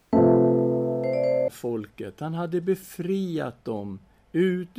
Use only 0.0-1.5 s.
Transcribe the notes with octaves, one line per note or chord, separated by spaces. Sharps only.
C3 F3 A3 B4
C5
D5
C5